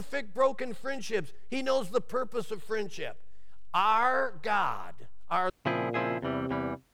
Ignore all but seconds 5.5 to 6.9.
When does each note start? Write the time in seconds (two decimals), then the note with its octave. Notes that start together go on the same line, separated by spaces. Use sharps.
5.66 A#2 C#3 F3 C4 E4 G#4
5.94 C#3 F3 C4 E4 G#4
6.22 E2 C3 E3 G3
6.51 E2 E3 G3